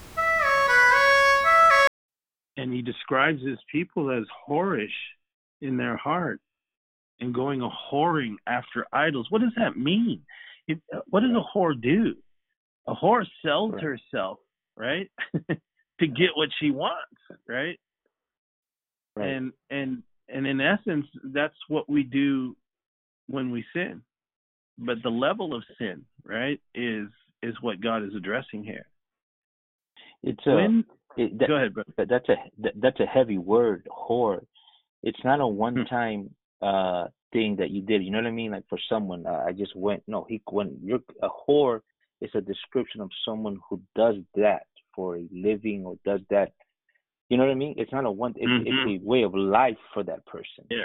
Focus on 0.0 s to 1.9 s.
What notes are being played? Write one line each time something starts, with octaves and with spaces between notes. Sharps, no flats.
E5
C#5
B4
C#5
E5
C#5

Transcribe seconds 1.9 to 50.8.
And he describes his people as whorish in their heart and going a whoring after idols. What does that mean? It, what does a whore do? A whore sells herself, right, to get what she wants, right? right And and and in essence, that's what we do when we sin. But the level of sin, right, is is what God is addressing here. it's a when it, that, go ahead, brother. that that's a that, that's a heavy word whore it's not a one time uh thing that you did you know what i mean like for someone uh, i just went no he when you're a whore is a description of someone who does that for a living or does that you know what i mean it's not a one it's, Mhm. it's a way of life for that person Yeah.